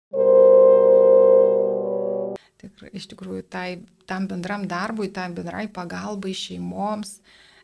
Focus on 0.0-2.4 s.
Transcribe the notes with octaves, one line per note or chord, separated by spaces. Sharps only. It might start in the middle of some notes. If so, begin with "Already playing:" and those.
B2 G3 A#4 C5
B4 C#5